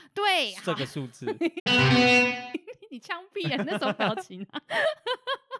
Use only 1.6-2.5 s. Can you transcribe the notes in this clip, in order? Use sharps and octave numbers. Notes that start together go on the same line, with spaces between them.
B3
C3
B3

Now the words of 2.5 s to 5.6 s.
你枪毙啊？那种表情啊？